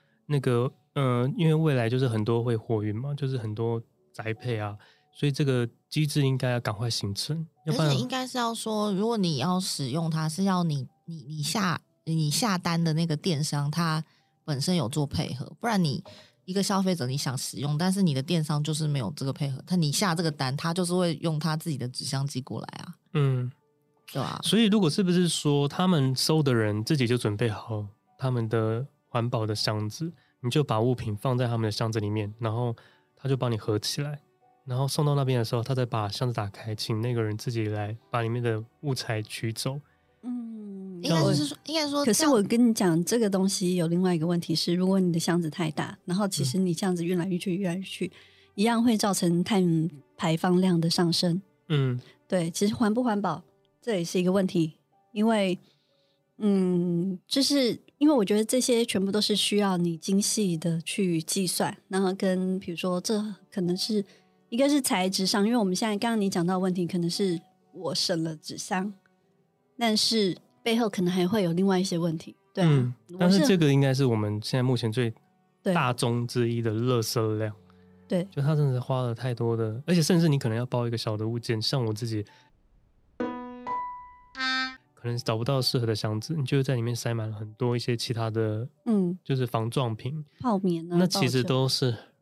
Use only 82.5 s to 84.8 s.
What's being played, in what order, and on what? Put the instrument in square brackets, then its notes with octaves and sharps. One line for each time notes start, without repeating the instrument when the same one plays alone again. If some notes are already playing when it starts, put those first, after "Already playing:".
[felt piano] B3
B5
[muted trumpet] C4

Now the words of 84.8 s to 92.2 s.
可能找不到适合的箱子，你就在里面塞满了很多一些其他的，嗯，就是防撞品、泡棉啊，那其实都是